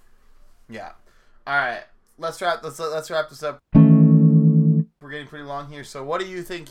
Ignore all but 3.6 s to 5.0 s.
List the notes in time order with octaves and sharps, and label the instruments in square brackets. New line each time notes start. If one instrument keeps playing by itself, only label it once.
[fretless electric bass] D#3 E3 A3 C#4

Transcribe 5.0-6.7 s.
We're getting pretty long here. So, what do you think?